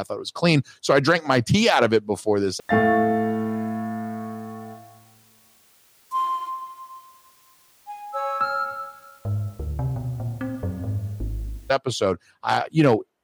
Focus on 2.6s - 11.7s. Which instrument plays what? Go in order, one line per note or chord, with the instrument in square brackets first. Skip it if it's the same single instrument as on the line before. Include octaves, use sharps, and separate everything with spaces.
[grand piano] A2 A3 F5 A6
[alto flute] C6
[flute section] G#5
C#5 G#5 E6
[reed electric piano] E6 [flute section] F6
[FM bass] G#2
D2
C3
B2
A#2
C4
F#2
G#2
G#1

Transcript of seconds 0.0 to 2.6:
I thought it was clean, so I drank my tea out of it before this